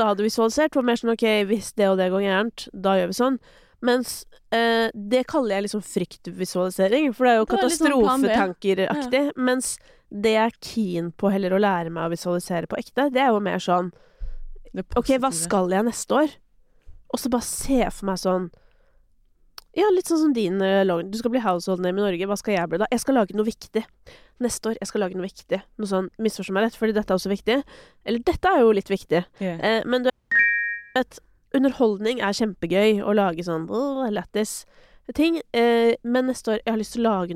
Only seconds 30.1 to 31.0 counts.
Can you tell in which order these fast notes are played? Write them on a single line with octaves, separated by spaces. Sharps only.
A#6 G#6 D7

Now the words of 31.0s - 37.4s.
vet, underholdning er kjempegøy. Å lage sånn åh, lættis ting. Eh, men neste år Jeg har lyst til å lage